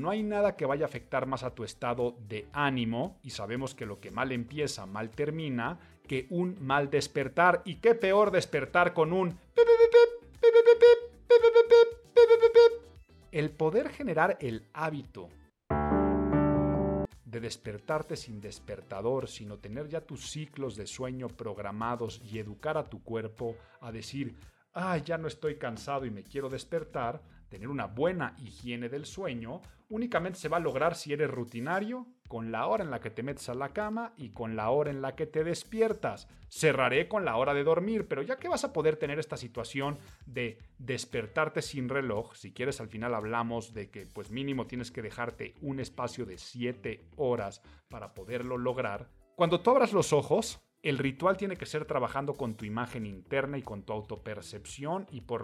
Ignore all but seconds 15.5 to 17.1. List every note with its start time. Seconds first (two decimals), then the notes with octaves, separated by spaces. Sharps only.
15.70 D2
15.91 D3 G3
16.13 D2
16.32 D3 G3
16.54 D2
16.74 D3 G3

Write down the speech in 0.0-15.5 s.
No hay nada que vaya a afectar más a tu estado de ánimo, y sabemos que lo que mal empieza, mal termina, que un mal despertar. Y qué peor despertar con un el poder generar el hábito